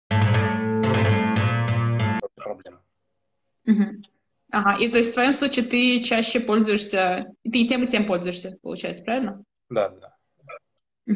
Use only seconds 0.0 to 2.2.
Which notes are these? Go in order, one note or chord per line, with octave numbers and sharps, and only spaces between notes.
A2
A#2
A2
C3
A#2
A2
A#2
A#2
A2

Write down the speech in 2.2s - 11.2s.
какая проблема. Mm-hmm. Ага, и то есть в твоем случае ты чаще пользуешься, ты и тем, и тем пользуешься, получается, правильно? Да, да. Угу.